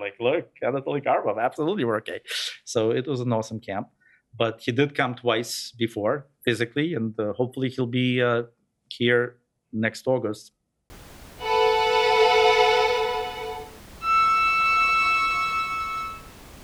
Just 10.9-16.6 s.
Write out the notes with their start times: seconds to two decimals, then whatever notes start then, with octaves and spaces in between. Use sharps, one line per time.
11.42 A4 B4 F#5
14.04 C#6 E6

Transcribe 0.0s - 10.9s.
Like, look, Anatoly Karpov, absolutely, we're okay. So it was an awesome camp. But he did come twice before physically, and uh, hopefully he'll be uh, here next August